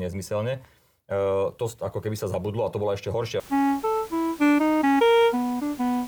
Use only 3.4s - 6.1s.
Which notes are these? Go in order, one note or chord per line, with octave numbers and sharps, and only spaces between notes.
C#4
A4
E4
D4
D#4
C#4
A#4
B3
D4
B3